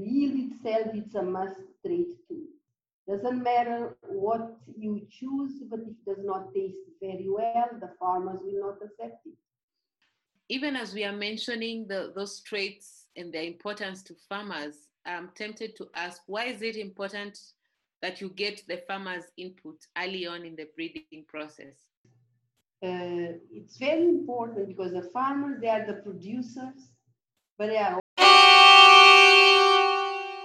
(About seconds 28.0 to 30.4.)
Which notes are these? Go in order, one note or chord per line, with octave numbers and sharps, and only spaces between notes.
F#4 G4